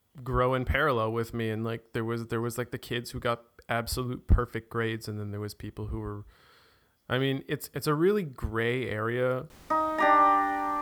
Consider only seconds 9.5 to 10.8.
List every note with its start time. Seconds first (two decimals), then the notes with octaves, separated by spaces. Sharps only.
9.70 D#4
9.98 D4 G4 A#5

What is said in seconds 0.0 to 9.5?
grow in parallel with me, and like there was there was like the kids who got absolute perfect grades, and then there was people who were. I mean, it's it's a really gray area